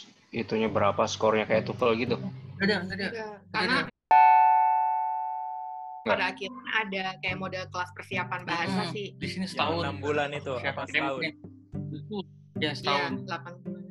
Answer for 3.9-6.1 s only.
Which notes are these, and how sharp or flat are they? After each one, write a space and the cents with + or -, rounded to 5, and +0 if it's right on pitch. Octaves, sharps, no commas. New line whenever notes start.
F#5 +0 A5 +0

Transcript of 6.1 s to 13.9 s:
pada akhirnya ada kayak model kelas persiapan bahasa Hmm, sih. di sini setahun. enam bulan itu setahun? itu ya Iya, setahun. 8 bulan.